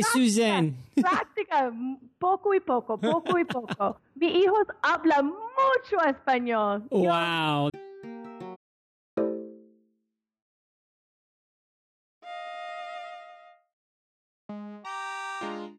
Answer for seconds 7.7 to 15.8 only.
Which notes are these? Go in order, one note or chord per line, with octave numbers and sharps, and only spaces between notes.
G4
A#3
E5
F#3
A3 E4 G4 A4 C5 D5
D#5 F5
G#3
G4 A#5
G#3 D4 F4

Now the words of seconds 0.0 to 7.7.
práctica, Susan. Práctica, poco y poco, poco y poco. Mi hijos hablan mucho español. Wow,